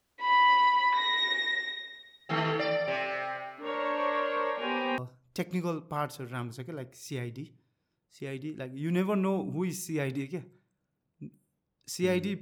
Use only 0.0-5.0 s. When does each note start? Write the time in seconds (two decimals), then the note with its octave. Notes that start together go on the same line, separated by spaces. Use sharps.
0.21 B5
0.95 A#6
2.29 C3 D#3 A3
2.59 D5
2.88 C3
3.61 D4 A#4 C5 C#5
4.59 B3 G4 C5 G5 G#5 A#5